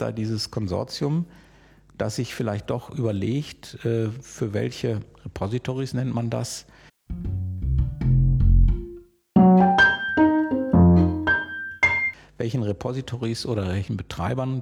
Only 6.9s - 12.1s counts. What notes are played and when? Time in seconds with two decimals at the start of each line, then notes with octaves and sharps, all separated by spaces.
7.10 F3
7.25 F#2
7.62 C2
7.78 D3
8.01 F1
8.40 F1
8.68 F4
9.36 F#3
9.60 G5
9.78 G6
10.17 D#4
10.51 C4
10.73 F2
10.96 D#4
11.27 G6
11.83 C7